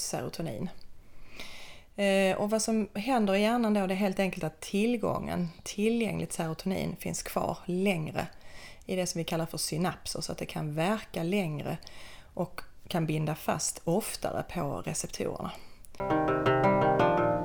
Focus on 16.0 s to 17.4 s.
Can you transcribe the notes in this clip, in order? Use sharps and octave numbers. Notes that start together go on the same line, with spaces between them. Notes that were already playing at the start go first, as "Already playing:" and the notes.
Already playing: C3 G3
D#3
C3
C3
G3
D#3
F3 D4
A#2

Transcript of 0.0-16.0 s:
serotonin. Och vad som händer i hjärnan då det är helt enkelt att tillgången, tillgängligt serotonin, finns kvar längre i det som vi kallar för synapser så att det kan verka längre och kan binda fast oftare på receptorerna.